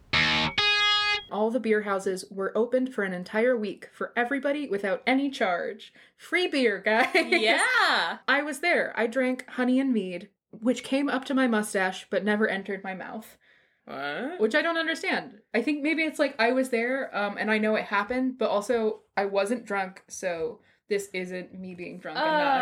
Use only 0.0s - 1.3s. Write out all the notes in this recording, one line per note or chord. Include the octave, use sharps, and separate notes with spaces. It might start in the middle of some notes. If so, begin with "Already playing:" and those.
D#2
G#4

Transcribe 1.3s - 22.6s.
all the beer houses were opened for an entire week for everybody without any charge. Free beer, guys. yeah. I was there. I drank honey and mead, which came up to my mustache but never entered my mouth What? which I don't understand. I think maybe it's like I was there um, and I know it happened, but also I wasn't drunk, so this isn't me being drunk and not Oh.